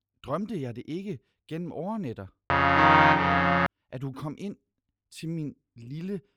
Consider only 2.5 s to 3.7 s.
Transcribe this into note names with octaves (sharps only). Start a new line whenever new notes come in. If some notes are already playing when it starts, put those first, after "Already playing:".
Already playing: F2 C#3
D#3 D#4
F2 C#3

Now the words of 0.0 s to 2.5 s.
drømte jeg det ikke gennem overnetter,